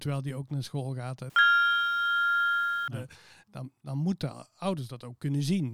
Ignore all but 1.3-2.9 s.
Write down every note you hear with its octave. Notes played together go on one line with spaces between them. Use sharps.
F6 G#6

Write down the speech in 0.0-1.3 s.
terwijl hij ook naar school gaat.